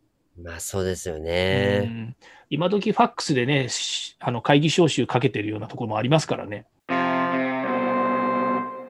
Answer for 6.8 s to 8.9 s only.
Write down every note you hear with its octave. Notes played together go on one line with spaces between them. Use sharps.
C3 F3
C3
C2 B2 C5